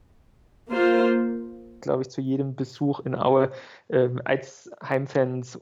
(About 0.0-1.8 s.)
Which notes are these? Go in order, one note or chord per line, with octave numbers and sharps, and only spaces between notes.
A#3 F4 C5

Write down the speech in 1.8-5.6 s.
glaube ich, zu jedem Besuch in Aue äh, als Heimfans